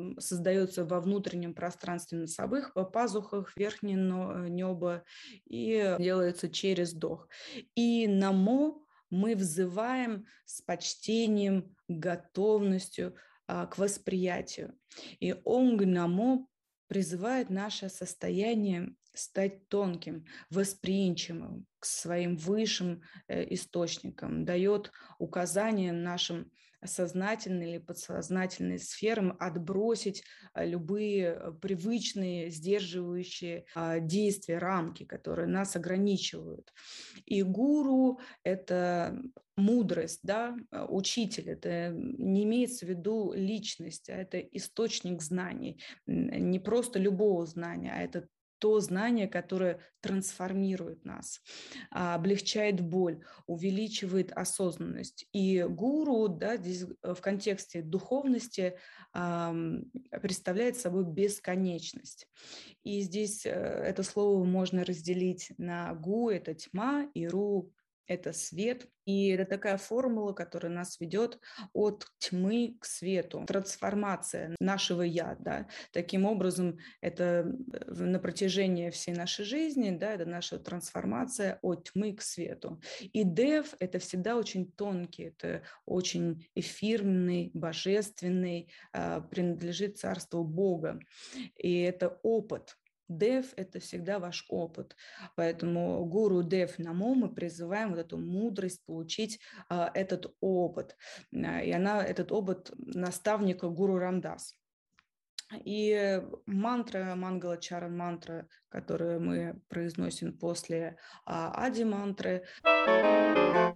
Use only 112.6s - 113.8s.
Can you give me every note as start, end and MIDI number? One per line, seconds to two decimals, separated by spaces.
112.65 112.85 63
112.65 112.85 71
112.65 112.85 74
112.65 112.85 76
112.86 113.01 54
112.86 113.01 57
112.86 113.01 64
112.86 113.01 69
112.86 113.01 73
113.02 113.31 56
113.02 113.31 57
113.02 113.31 60
113.02 113.31 63
113.34 113.48 39
113.34 113.48 54
113.34 113.48 61
113.34 113.48 62
113.34 113.48 68
113.34 113.48 72
113.53 113.66 53
113.53 113.66 57
113.53 113.66 66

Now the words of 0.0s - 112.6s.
создается во внутреннем пространстве носовых, по пазухах, верхнего неба, и делается через вдох. И намо мы взываем с почтением, готовностью а, к восприятию. И онг намо призывает наше состояние стать тонким, восприимчивым к своим высшим э, источникам, дает указания нашим сознательным или подсознательным сферам отбросить э, любые э, привычные, сдерживающие а, действия, рамки, которые нас ограничивают. И гуру– это мудрость, да, учитель, это не имеется в виду личность, а это источник знаний, не просто любого знания, а это то знание, которое трансформирует нас, а, облегчает боль, увеличивает осознанность. И гуру да, здесь э, в контексте духовности представляет собой бесконечность. И здесь э, это слово можно разделить на гу– это тьма, и ру это свет. И это такая формула, которая нас ведет от тьмы к свету. Трансформация нашего «я». Да? Таким образом, это э, на протяжении всей нашей жизни, да, это наша трансформация от тьмы к свету. И дев– это всегда очень тонкий, это очень эфирный, божественный, а, принадлежит царству Бога. И это опыт– Дев– это всегда ваш опыт. Поэтому гуру Дев Намо мы призываем вот эту мудрость получить а, этот опыт. А, и она, этот опыт наставника гуру Рамдас. И мантра, мангала чара мантра, которую мы произносим после а, ади мантры,